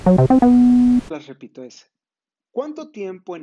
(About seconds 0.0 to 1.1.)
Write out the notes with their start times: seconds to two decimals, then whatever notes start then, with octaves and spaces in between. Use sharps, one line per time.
0.06 F#3
0.18 C3
0.30 C4
0.42 B3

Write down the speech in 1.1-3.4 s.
las repito. Es, ¿cuánto tiempo en